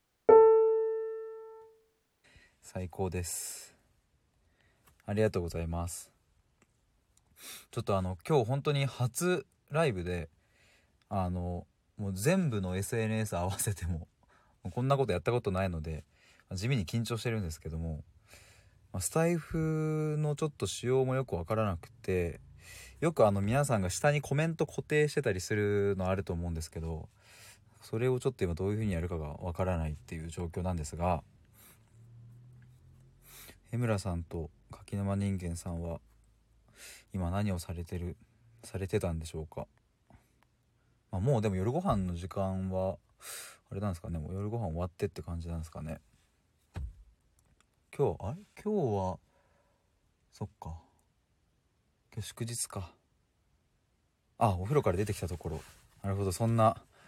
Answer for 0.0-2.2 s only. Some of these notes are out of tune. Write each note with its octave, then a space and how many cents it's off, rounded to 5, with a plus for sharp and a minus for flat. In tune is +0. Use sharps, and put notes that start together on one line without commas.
A4 +15